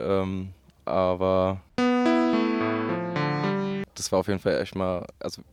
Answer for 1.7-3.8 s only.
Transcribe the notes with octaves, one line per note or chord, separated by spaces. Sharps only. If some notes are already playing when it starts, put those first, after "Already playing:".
B3
E4
A3
A2
F3
D3
G3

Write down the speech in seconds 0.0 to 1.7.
Ähm, aber